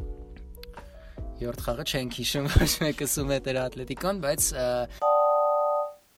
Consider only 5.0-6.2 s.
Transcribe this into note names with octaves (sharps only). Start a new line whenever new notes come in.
D5 F#5 G5 A5 D#6